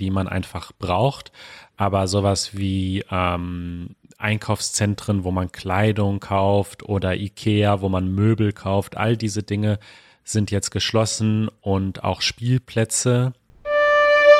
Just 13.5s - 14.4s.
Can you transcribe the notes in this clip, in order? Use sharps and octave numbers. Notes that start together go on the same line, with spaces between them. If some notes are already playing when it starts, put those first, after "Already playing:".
D5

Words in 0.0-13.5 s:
die man einfach braucht. Aber sowas wie ähm, Einkaufszentren, wo man Kleidung kauft oder Ikea, wo man Möbel kauft, all diese Dinge sind jetzt geschlossen und auch Spielplätze